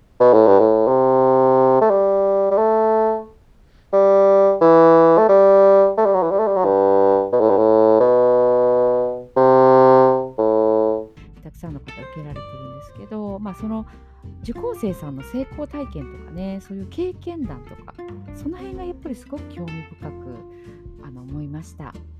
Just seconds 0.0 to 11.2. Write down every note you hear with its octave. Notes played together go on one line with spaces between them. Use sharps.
B2
A2
G2
A2
C3
A3
G3
G3
A3
G3
E3
A3
G3
A3
G3
F#3
E3
G3
A3
G3
F#3
G2
B2
A2
G2
A2
B2
C3
A2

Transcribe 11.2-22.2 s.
たくさんの方受けられてるんですけど、まあ、その受講生さんの成功体験とかねそういう経験談とかその辺がやっぱりすごく興味深くあの思いました。